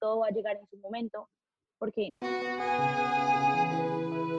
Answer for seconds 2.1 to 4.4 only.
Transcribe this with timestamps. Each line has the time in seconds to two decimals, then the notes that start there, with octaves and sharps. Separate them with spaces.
2.22 B3 F#4
2.42 B3
2.60 B3 G#4
2.79 C#3
2.98 B3
3.17 C#3
3.35 C#3
3.54 E3
3.73 E4 B4
3.92 G#4
4.12 E4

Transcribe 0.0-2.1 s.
todo va a llegar en su momento, porque